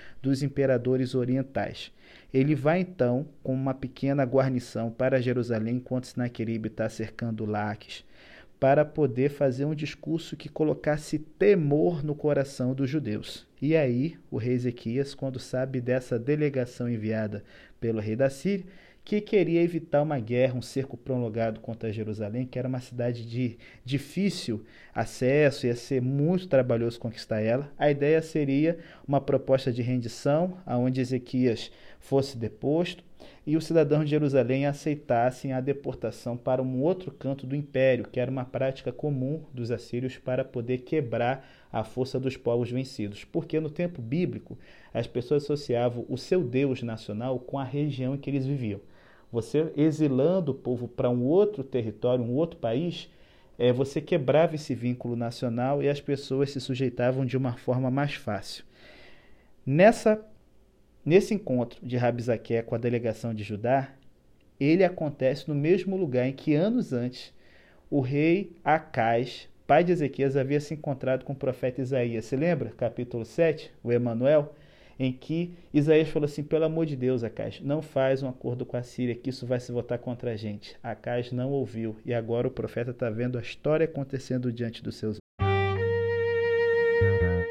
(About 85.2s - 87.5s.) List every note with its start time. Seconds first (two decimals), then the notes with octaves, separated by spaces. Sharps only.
85.41 G2 G4
85.81 A#4
87.01 G2
87.21 F2